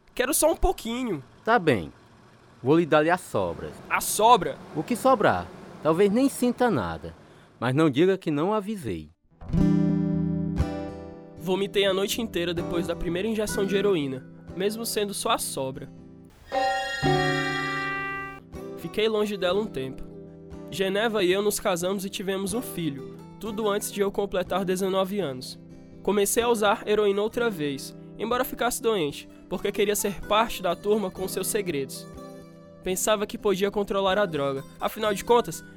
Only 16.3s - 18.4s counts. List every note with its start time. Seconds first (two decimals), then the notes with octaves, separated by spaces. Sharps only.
16.52 C#4 C5 G5 F6 G#6 A#6
17.03 D3 D#3 C#4 F#4 G4 F#5